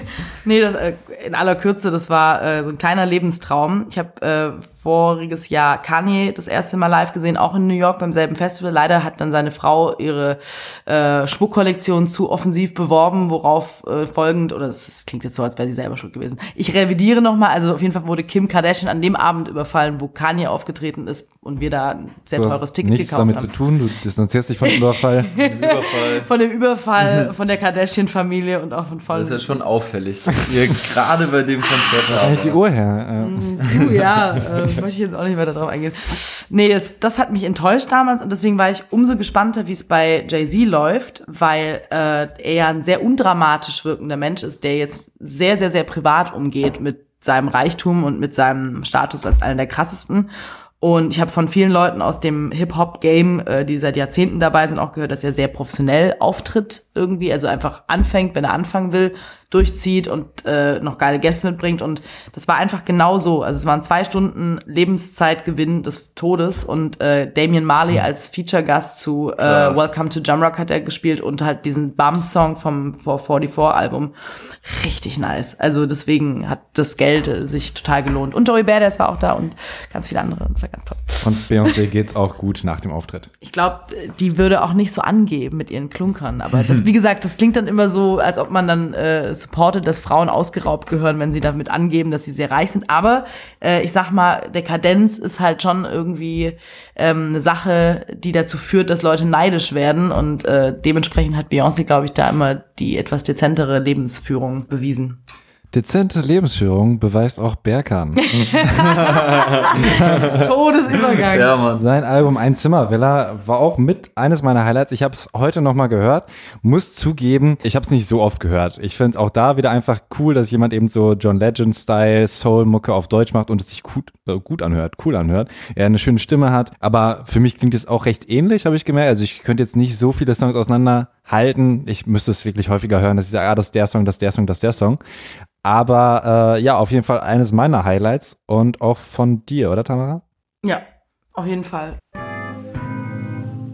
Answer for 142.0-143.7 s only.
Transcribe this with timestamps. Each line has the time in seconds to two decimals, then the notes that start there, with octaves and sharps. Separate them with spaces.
142.15 G#2 B2 E3 F#3 C4 G#4 D5
142.74 A#2 D3 F3 D#4 B4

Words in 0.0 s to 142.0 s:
Nee, das, äh, in aller Kürze, das war äh, so ein kleiner Lebenstraum. Ich habe äh, voriges Jahr Kanye das erste Mal live gesehen, auch in New York beim selben Festival. Leider hat dann seine Frau ihre äh, Schmuckkollektion zu offensiv beworben, worauf äh, folgend, oder das klingt jetzt so, als wäre sie selber schuld gewesen. Ich revidiere nochmal, also auf jeden Fall wurde Kim Kardashian an dem Abend überfallen, wo Kanye aufgetreten ist und wir da ein sehr Du teures hast Ticket nichts gekauft damit haben. zu tun, du distanzierst dich von dem Überfall. Überfall. Von dem Überfall von der Kardashian-Familie und auch von voll Das ist ja schon auffällig, dass ihr gerade bei dem Konzert Wahrscheinlich die habt. Uhr her. Ähm, Du, ja, äh, möchte ich jetzt auch nicht weiter drauf eingehen. Nee, das, das hat mich enttäuscht damals und deswegen war ich umso gespannter, wie es bei Jay-Z läuft, weil äh, er ja ein sehr undramatisch wirkender Mensch ist, der jetzt sehr, sehr, sehr privat umgeht mit seinem Reichtum und mit seinem Status als einer der krassesten. Und ich habe von vielen Leuten aus dem Hip-Hop-Game, äh, die seit Jahrzehnten dabei sind, auch gehört, dass er sehr professionell auftritt irgendwie, also einfach anfängt, wenn er anfangen will, durchzieht und äh, noch geile Gäste mitbringt. Und das war einfach genau so. Also es waren zwei Stunden Lebenszeitgewinn des Todes und äh, Damian Marley als Feature-Gast zu äh, Krass. Welcome to Jamrock hat er gespielt und halt diesen Bum-Song vom 444-Album. Richtig nice. Also deswegen hat das Geld äh, sich total gelohnt. Und Joey Badass war auch da und ganz viele andere. Das war ganz toll. Und Beyoncé geht's auch gut nach dem Auftritt. Ich glaube, die würde auch nicht so angeben mit ihren Klunkern. Aber das, wie gesagt, das klingt dann immer so, als ob man dann äh, supportet, dass Frauen ausgeraubt gehören, wenn sie damit angeben, dass sie sehr reich sind. Aber äh, ich sag mal, Dekadenz ist halt schon irgendwie ähm, eine Sache, die dazu führt, dass Leute neidisch werden. Und äh, dementsprechend hat Beyoncé, glaube ich, da immer die etwas dezentere Lebensführung bewiesen. Dezente Lebensführung beweist auch Berkan. Todesübergang. Ja, Mann. Sein Album Ein Zimmervilla war auch mit eines meiner Highlights. Ich habe es heute nochmal gehört. Muss zugeben, ich habe es nicht so oft gehört. Ich finde auch da wieder einfach cool, dass jemand eben so John Legend-Style Soul-Mucke auf Deutsch macht und es sich gut, äh, gut anhört, cool anhört. Er eine schöne Stimme hat. Aber für mich klingt es auch recht ähnlich, habe ich gemerkt. Also ich könnte jetzt nicht so viele Songs auseinanderhalten. Ich müsste es wirklich häufiger hören, dass ich sage, ah, das ist der Song, das ist der Song, das ist der Song. Aber äh, ja, auf jeden Fall eines meiner Highlights und auch von dir, oder Tamara? Ja, auf jeden Fall.